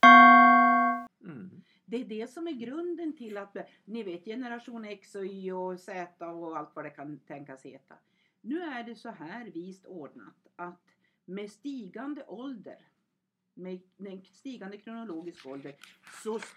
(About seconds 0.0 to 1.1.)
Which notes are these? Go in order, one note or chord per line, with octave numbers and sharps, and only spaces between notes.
B3 F5 C#6 G6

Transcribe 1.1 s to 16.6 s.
Mm. Det är det som är grunden till att, ni vet generation X och Y och Z och allt vad det kan tänkas heta. Nu är det så här vist ordnat att med stigande ålder, med en stigande kronologisk ålder, så